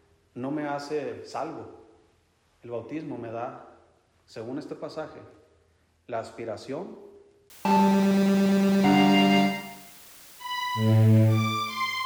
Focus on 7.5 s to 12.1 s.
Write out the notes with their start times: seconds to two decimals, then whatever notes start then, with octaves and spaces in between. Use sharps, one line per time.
7.65 G3 A5
8.84 D3 F5 F#5 A#5
10.38 B5
10.74 A2
11.26 D6
11.64 C6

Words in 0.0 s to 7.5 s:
no me hace salvo. El bautismo me da, según este pasaje, la aspiración